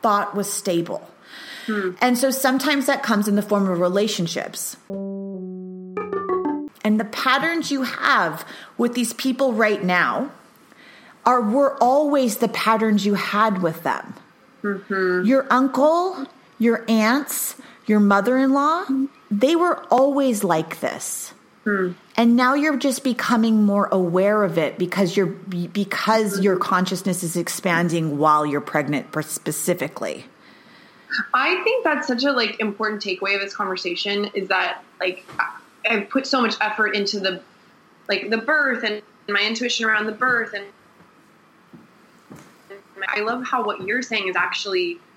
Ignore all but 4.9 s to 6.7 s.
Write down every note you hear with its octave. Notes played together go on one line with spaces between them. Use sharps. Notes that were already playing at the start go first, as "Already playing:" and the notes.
Already playing: G3
F#3
G#4
G4
F#4
G#3 D4
G3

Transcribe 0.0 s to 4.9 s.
thought was stable. Hmm. And so sometimes that comes in the form of relationships.